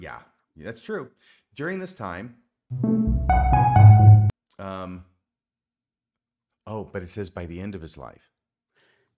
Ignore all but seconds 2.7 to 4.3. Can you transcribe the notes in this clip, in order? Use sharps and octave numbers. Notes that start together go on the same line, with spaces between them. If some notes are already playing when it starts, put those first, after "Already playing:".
Already playing: B2
A3
B1
B1 F#5
B2 G#5
G#2 F#5
G#2